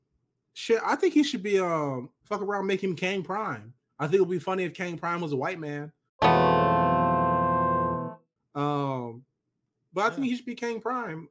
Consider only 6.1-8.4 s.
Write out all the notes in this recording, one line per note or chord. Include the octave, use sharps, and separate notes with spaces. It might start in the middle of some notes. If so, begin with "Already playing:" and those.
F2 B2 E3 F#3 G#3 A3 B3 C5